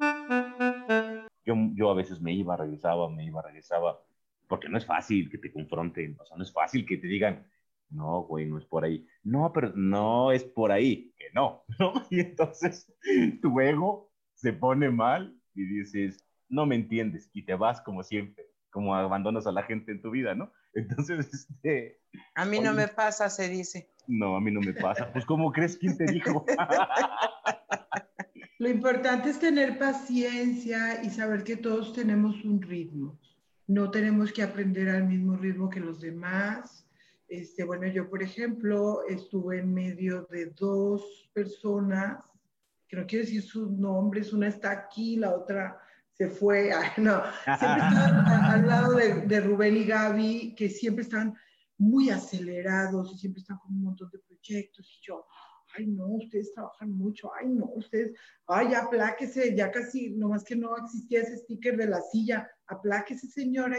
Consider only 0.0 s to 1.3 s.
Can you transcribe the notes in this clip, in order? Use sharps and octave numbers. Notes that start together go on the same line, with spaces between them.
D4
B3
B3
A3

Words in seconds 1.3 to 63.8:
yo, yo a veces me iba, regresaba, me iba, regresaba, porque no es fácil que te confronten, o sea, no es fácil que te digan, no, güey, no es por ahí. No, pero no es por ahí, que no, ¿no? Y entonces tu ego se pone mal y dices, no me entiendes, y te vas como siempre, como abandonas a la gente en tu vida, ¿no? Entonces, este... A mí no me pasa, se dice. No, a mí no me pasa. Pues, ¿cómo crees? ¿Quién te dijo? Lo importante es tener paciencia y saber que todos tenemos un ritmo. No tenemos que aprender al mismo ritmo que los demás. Este, bueno, yo, por ejemplo, estuve en medio de dos personas, que no quiero decir sus nombres, una está aquí, la otra se fue. no, siempre están al lado de, de Rubén y Gaby, que siempre están muy acelerados y siempre están con un montón de proyectos. Y yo, ay no, ustedes trabajan mucho, ay no, ustedes, ay, apláquese, ya casi, nomás que no existía ese sticker de la silla, apláquese señora